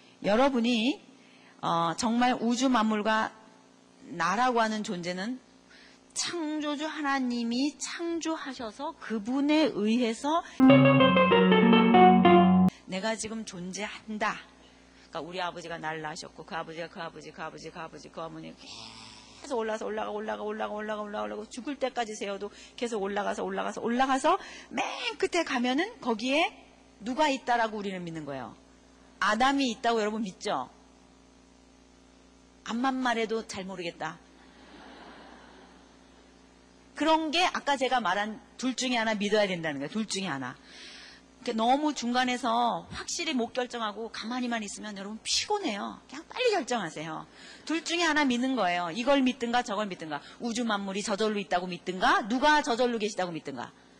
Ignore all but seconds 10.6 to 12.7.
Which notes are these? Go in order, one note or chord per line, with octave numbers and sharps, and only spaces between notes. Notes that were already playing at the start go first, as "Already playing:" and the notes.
Already playing: C4
C#3 C#5
C#5
F#2 C5
C5
F#3 A#4
A4
A#3
A4
F#2 F#4
F#2 F4